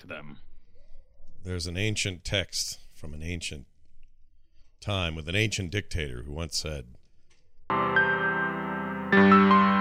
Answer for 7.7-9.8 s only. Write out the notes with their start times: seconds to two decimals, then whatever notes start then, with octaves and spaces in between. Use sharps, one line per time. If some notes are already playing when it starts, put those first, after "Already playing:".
Already playing: E2 C3 G3 A5 C6 D6
7.96 G6
9.12 G2 G3 A6
9.32 E6
9.51 C6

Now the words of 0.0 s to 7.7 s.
to them. There's an ancient text from an ancient time with an ancient dictator who once said,